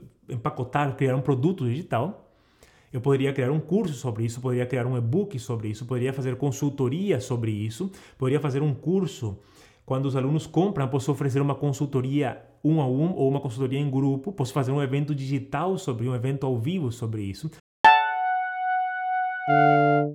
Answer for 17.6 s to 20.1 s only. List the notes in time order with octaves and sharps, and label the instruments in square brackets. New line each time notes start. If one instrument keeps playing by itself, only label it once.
[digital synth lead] F#5 [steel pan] A5
[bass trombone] D3 [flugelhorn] F5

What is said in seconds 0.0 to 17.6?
empacotar, criar um produto digital. Eu poderia criar um curso sobre isso, poderia criar um e-book sobre isso, poderia fazer consultoria sobre isso, poderia fazer um curso quando os alunos compram, posso oferecer uma consultoria um a um ou uma consultoria em grupo. Posso fazer um evento digital sobre um evento ao vivo sobre isso.